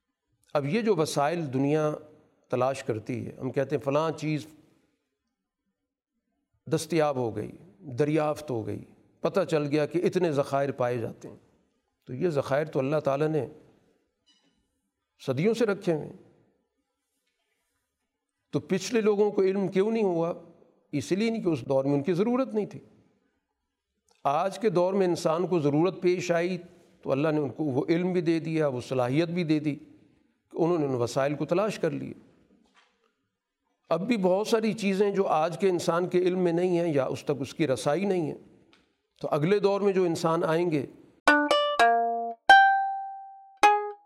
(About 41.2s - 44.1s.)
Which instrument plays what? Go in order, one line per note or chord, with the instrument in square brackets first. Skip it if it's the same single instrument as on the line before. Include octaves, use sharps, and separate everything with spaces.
[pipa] D4
D5
A#3
G5
G#4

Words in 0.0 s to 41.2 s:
اب یہ جو وسائل دنیا تلاش کرتی ہے، ہم کہتے ہیں فلاں چیز دستیاب ہو گئی، دریافت ہو گئی، پتہ چل گیا کہ اتنے ذخائر پائے جاتے ہیں۔ تو یہ ذخائر تو اللہ تعالیٰ نے صدیوں سے رکھے ہوئے تو پچھلے لوگوں کو علم کیوں نہیں ہوا؟ اس لیے نہیں کہ اس دور میں ان کی ضرورت نہیں تھی۔ آج کے دور میں انسان کو ضرورت پیش آئی تو اللہ نے ان کو وہ علم بھی دے دیا، وہ صلاحیت بھی دے دی کہ انہوں نے ان وسائل کو تلاش کر لیے۔ اب بھی بہت ساری چیزیں جو آج کے انسان کے علم میں نہیں ہیں یا اس تک اس کی رسائی نہیں ہے، تو اگلے دور میں جو انسان آئیں گے،